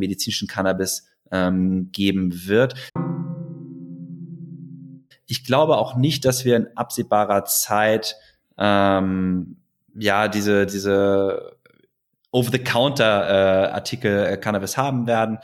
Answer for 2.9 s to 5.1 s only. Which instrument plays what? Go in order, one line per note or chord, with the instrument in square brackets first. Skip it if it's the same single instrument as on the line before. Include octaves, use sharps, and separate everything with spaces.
[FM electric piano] C#3 E3 F3 C4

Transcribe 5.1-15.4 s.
Ich glaube auch nicht, dass wir in absehbarer Zeit ähm, ja diese diese Over-the-Counter-Artikel äh, Cannabis haben werden.